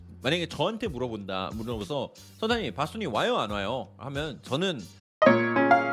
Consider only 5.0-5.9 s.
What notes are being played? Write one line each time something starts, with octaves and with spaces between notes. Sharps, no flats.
D#5
A#2 C#5
C#4
F5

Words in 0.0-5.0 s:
만약에 저한테 물어본다 물어봐서 선생님 바스토니 와요 안 와요 하면 저는